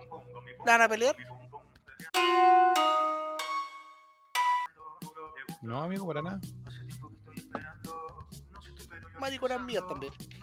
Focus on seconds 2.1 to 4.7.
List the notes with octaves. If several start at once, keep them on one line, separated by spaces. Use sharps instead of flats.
F4 F#4
D#4
C#6
B5